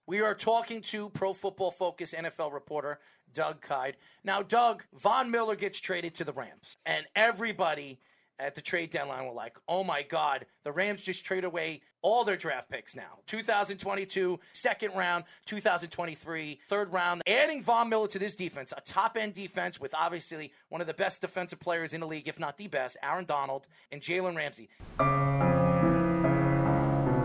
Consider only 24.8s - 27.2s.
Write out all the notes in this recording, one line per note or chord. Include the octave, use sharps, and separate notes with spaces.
C#3 D6
F2
E3
C#3
C#2
B2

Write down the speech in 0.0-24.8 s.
We are talking to Pro Football Focus NFL reporter Doug Kyed. Now, Doug, Von Miller gets traded to the Rams, and everybody at the trade deadline we were like, oh my God, the Rams just trade away all their draft picks now 2022, second round, 2023, third round. Adding Von Miller to this defense, a top end defense with obviously one of the best defensive players in the league, if not the best, Aaron Donald and Jalen Ramsey.